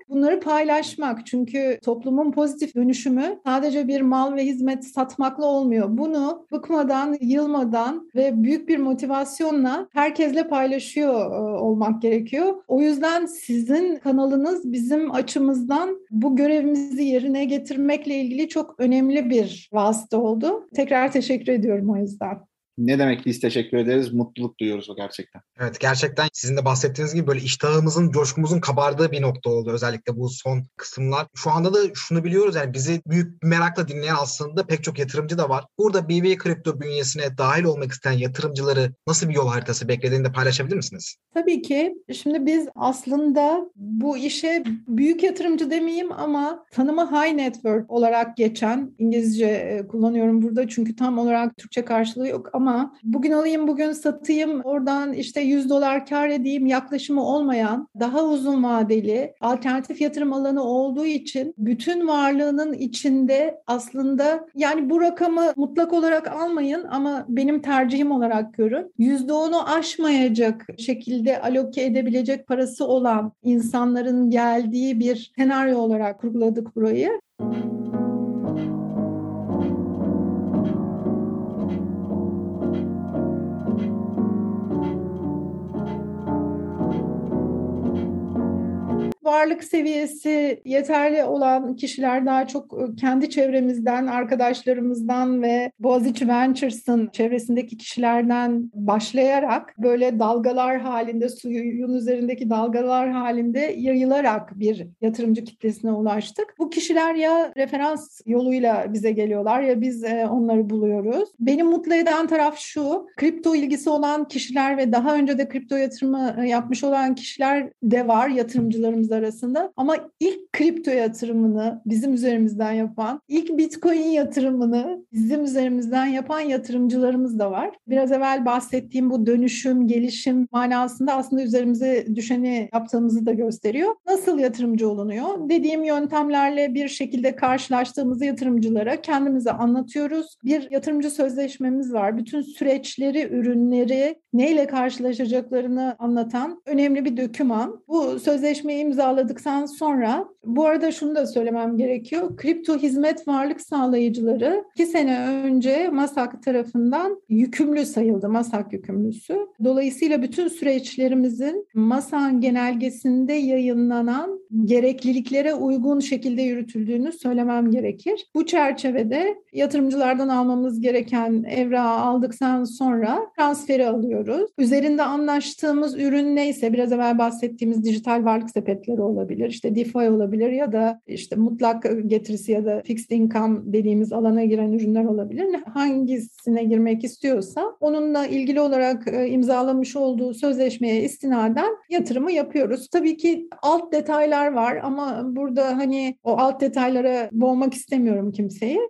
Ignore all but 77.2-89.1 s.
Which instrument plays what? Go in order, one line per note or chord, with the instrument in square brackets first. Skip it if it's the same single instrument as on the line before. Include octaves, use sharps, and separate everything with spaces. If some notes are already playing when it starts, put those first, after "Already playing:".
[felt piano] A#2 G#3 B3
A#2 G#3 B3
G#1 G#2 D#3
G#1 G#2 D#3
G#1 F#2 F3 B3 D4
G#1 F#2 F3 B3 D4
A#1 G#2 D#3 F#3
A#1 G#2 D#3 F#3
G#1 F#2 F3
G#1 F#2 F3
F#2 D#3 A#3 F4
F#2 D#3 A#3 F4
G#2 F#3 A#3
G#2 F#3 A#3
F2 D3 F#3 D4
F2 D3 F#3 D4
F2 D3 G#3 D4 F4
F2 D3 G#3 D4 F4
F1 F2 D#3 F#3 B3
F1 F2 D#3 F#3 B3
F#2 F3 A#3
F#2 F3 A#3
D3 F3 A#3 D4 G#4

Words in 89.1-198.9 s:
Varlık seviyesi yeterli olan kişiler daha çok kendi çevremizden, arkadaşlarımızdan arkadaşlarımızdan ve Boğaziçi Ventures'ın çevresindeki kişilerden başlayarak böyle dalgalar halinde suyun üzerindeki dalgalar halinde yayılarak bir yatırımcı kitlesine ulaştık. Bu kişiler ya referans yoluyla bize geliyorlar ya biz e, onları buluyoruz. Beni mutlu eden taraf şu, kripto ilgisi olan kişiler ve daha önce de kripto yatırımı e, yapmış olan kişiler de var yatırımcılarımız arasında. Ama ilk kripto yatırımını bizim üzerimizden yapan, ilk bitcoin yatırımını yatırımını bizim üzerimizden yapan yatırımcılarımız da var. Biraz evvel bahsettiğim bu dönüşüm, gelişim manasında aslında üzerimize düşeni yaptığımızı da gösteriyor. Nasıl yatırımcı olunuyor? Dediğim yöntemlerle bir şekilde karşılaştığımız yatırımcılara kendimize anlatıyoruz. Bir yatırımcı sözleşmemiz var. Bütün süreçleri, ürünleri neyle karşılaşacaklarını anlatan önemli bir döküman. Bu sözleşmeyi imzaladıktan sonra bu arada şunu da söylemem gerekiyor. Kripto hizmet varlık sağlayıcıları yatırımcıları iki sene önce MASAK tarafından yükümlü sayıldı, MASAK yükümlüsü. Dolayısıyla bütün süreçlerimizin MASAK genelgesinde yayınlanan gerekliliklere uygun şekilde yürütüldüğünü söylemem gerekir. Bu çerçevede yatırımcılardan almamız gereken evrağı aldıktan sonra transferi alıyoruz. Üzerinde anlaştığımız ürün neyse biraz evvel bahsettiğimiz dijital varlık sepetleri olabilir, işte DeFi olabilir ya da işte mutlak getirisi ya da fixed income dediğimiz alana giren ürünler olabilir. Hangisine girmek istiyorsa onunla ilgili olarak e, imzalamış olduğu sözleşmeye istinaden yatırımı yapıyoruz. Tabii ki alt detaylar var ama burada hani o alt detaylara boğmak istemiyorum kimseyi.